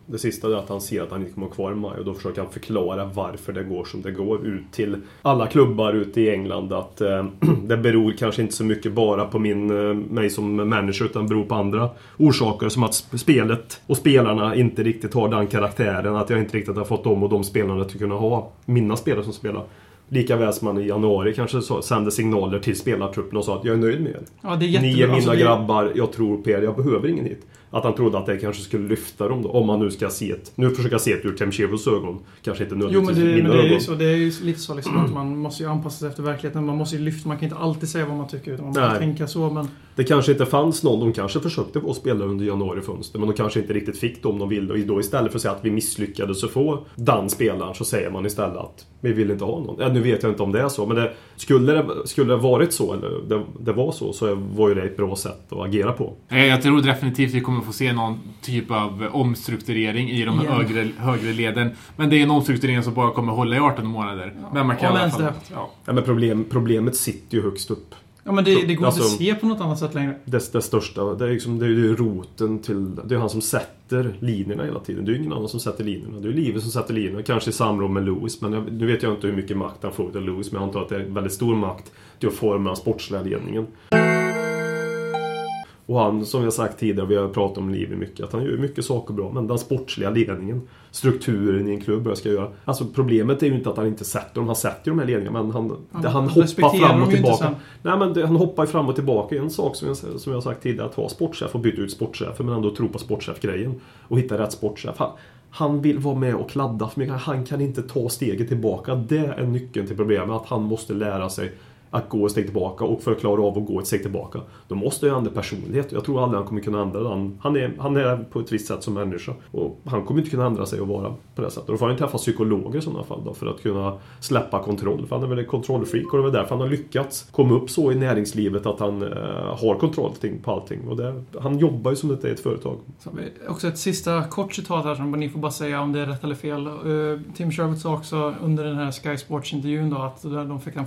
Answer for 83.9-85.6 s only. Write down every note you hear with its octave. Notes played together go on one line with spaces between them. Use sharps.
E3 A3 F#4 G6 C7
A#4
G5